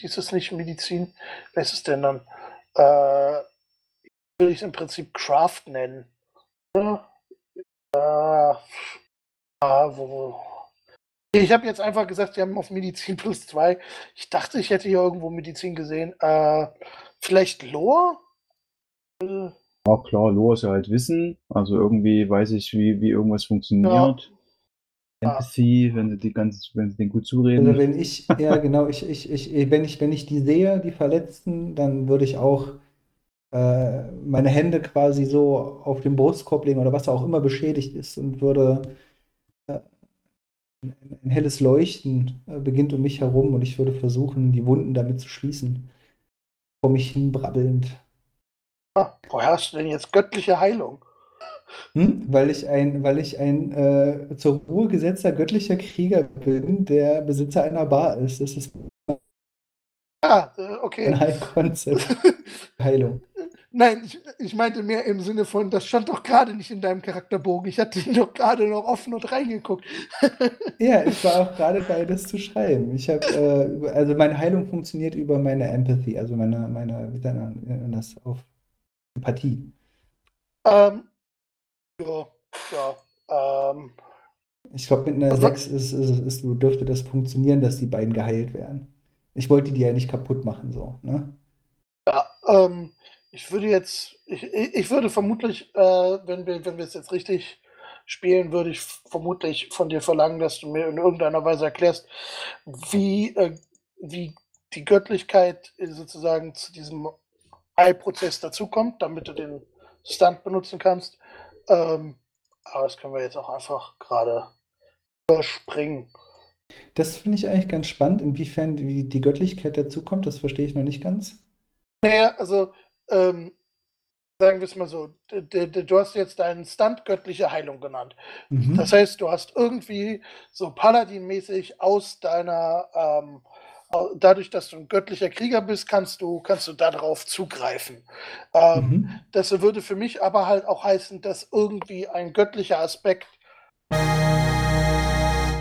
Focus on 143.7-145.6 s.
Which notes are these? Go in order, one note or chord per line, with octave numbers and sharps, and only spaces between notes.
B1 D#3 D#5 G#5 A#6 C7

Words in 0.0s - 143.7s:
hieß es nicht Medizin? Wer ist es denn dann? Äh, will ich es im Prinzip Craft nennen. Oder? Äh, ah, wo. Ich habe jetzt einfach gesagt, die haben auf Medizin plus 2. Ich dachte, ich hätte hier irgendwo Medizin gesehen. Äh, vielleicht Lore? Ja, klar, Lore ist ja halt Wissen. Also irgendwie weiß ich, wie, wie irgendwas funktioniert. Ja. Empathy, wenn sie die ganze, wenn sie den gut zureden. Also wenn ich, ja genau, ich, ich, ich, wenn ich, wenn ich die sehe, die Verletzten, dann würde ich auch äh, meine Hände quasi so auf den Brustkorb legen oder was auch immer beschädigt ist und würde äh, ein, ein helles Leuchten äh, beginnt um mich herum und ich würde versuchen, die Wunden damit zu schließen. Vor mich hin brabbelnd. Ah, woher hast du denn jetzt göttliche Heilung? Hm? Weil ich ein, weil ich ein äh, zur Ruhe gesetzter göttlicher Krieger bin, der Besitzer einer Bar ist. Das ist Ah, äh, ein okay. High-Concept. Heilung. Nein, ich, ich meinte mehr im Sinne von, das stand doch gerade nicht in deinem Charakterbogen. Ich hatte ihn doch gerade noch offen und reingeguckt. Ja, ich war auch gerade bei, das zu schreiben. Ich habe, äh, also meine Heilung funktioniert über meine Empathy, also meine, meine, wie nennt man das auf Empathie. ähm, ja, ja. Ähm, Ich glaube, mit einer Was- 6 ist, ist, ist, dürfte das funktionieren, dass die beiden geheilt werden. Ich wollte die ja nicht kaputt machen, so, ne? ja, ähm, ich würde jetzt, ich, ich würde vermutlich, äh, wenn wir, wenn wir es jetzt richtig spielen, würde ich vermutlich von dir verlangen, dass du mir in irgendeiner Weise erklärst, wie, äh, wie die Göttlichkeit äh, sozusagen zu diesem Heilprozess dazukommt, damit du den Stunt benutzen kannst. Ähm, aber das können wir jetzt auch einfach gerade überspringen. Das finde ich eigentlich ganz spannend, inwiefern die, die Göttlichkeit dazukommt, das verstehe ich noch nicht ganz. Naja, also, ähm, sagen wir es mal so, du hast jetzt deinen Stunt göttliche Heilung genannt. Mhm. Das heißt, du hast irgendwie so Paladin-mäßig aus deiner, ähm, dadurch, dass du ein göttlicher Krieger bist, kannst du, kannst du darauf zugreifen. Ähm, Mhm. Das würde für mich aber halt auch heißen, dass irgendwie ein göttlicher Aspekt